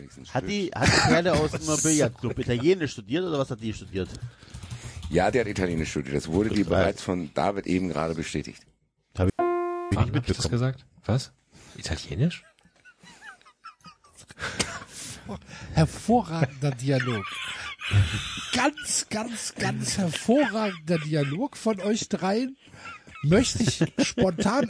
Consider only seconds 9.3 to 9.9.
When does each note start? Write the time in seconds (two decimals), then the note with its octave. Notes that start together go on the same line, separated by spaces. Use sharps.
9.39 F4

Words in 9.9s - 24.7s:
ich nicht hab ich das mitbekommen. gesagt? Was? Italienisch? Hervorragender Dialog. Ganz, ganz, ganz hervorragender Dialog von euch dreien. Möchte ich spontan